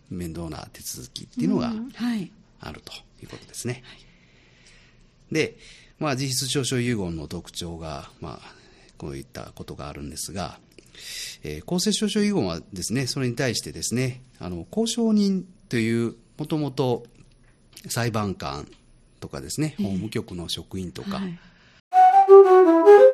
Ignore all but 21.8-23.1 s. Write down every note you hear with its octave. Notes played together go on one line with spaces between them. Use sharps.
F#5
G5
G4
F#4
E4
G#4
C5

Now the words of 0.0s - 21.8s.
面倒な手続きっていうのが。あるということですね。で、まあ、実質証書遺言の特徴が、まあ、こういったことがあるんですが、えー公正証書遺言はですね、それに対してですね、あの、交渉人という、もともと裁判官とかですね、法務局の職員とか、はい